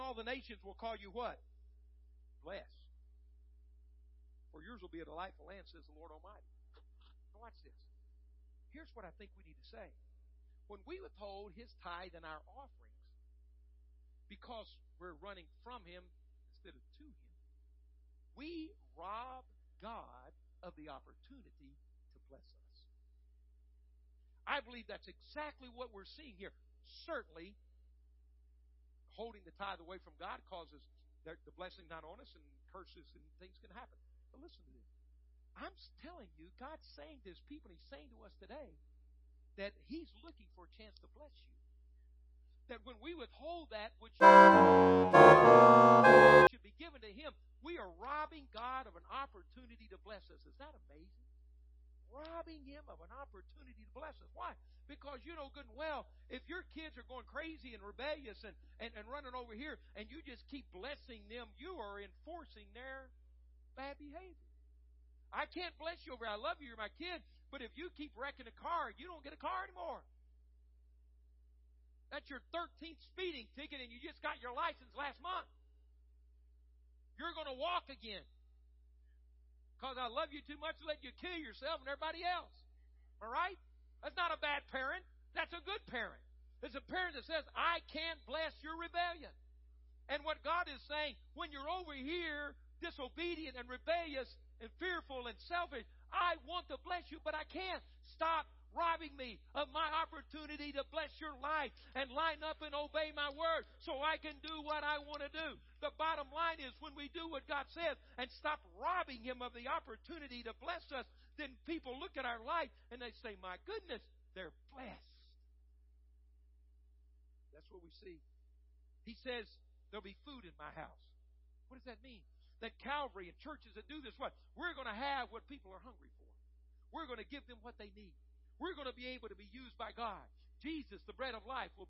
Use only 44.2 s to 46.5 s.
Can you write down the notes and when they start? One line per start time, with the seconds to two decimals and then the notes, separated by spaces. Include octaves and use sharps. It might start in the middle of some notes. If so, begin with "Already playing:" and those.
44.21 G3 E4 C5
44.52 F#2
45.14 D2 D#3 F4 C#5
45.43 B2 A#3
46.04 D2 C5 G#5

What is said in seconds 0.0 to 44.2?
all the nations will call you what? Blessed. For yours will be a delightful land, says the Lord Almighty. Now watch this. Here's what I think we need to say. When we withhold his tithe and our offerings, because we're running from him instead of to him, we rob God of the opportunity to bless us. I believe that's exactly what we're seeing here. Certainly, holding the tithe away from God causes the blessing not on us and curses and things can happen. But listen to this. I'm telling you, God's saying to his people, he's saying to us today, that he's looking for a chance to bless you. That when we withhold that which